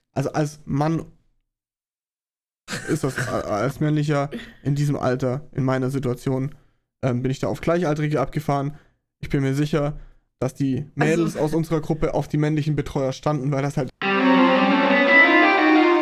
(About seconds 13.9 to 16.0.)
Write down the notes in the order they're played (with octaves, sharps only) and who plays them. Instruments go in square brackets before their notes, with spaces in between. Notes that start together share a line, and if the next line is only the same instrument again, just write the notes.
[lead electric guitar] G3 [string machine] C4
[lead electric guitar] F#3
F3
F#3
[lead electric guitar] G3 [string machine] C#4
[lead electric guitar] A3
C4
B3
[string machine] D#4 [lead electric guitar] E4
[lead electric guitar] F4
G4
[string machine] D#4 [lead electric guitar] F#4
[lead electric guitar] F4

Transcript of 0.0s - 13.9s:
Also als Mann ist das, als männlicher in diesem Alter, in meiner Situation, ähm, bin ich da auf Gleichaltrige abgefahren. Ich bin mir sicher, dass die Mädels Also- aus unserer Gruppe auf die männlichen Betreuer standen, weil das halt